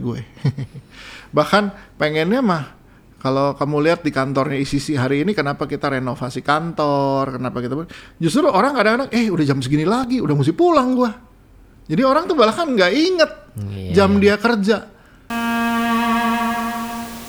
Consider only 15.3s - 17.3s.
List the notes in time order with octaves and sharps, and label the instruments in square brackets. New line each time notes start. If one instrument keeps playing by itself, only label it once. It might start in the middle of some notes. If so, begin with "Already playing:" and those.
Already playing: [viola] A#3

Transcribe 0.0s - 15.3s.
gue. Bahkan pengennya mah kalau kamu lihat di kantornya ICC hari ini kenapa kita renovasi kantor, kenapa kita justru orang kadang-kadang eh udah jam segini lagi, udah mesti pulang gua. Jadi orang tuh bahkan nggak inget Iya. jam dia kerja.